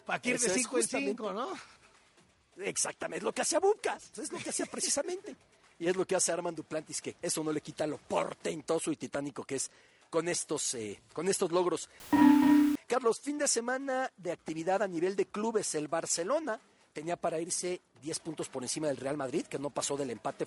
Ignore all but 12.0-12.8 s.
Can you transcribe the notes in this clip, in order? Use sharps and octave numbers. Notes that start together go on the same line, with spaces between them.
D4
C4
D4